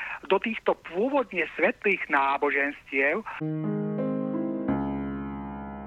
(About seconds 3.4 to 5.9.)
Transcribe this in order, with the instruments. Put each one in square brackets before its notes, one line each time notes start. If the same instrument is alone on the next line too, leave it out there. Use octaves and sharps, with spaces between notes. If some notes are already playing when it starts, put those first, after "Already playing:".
Already playing: [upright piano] D#3
G#3
C4
E4
C#2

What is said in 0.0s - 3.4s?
do týchto pôvodne svetlých náboženstiev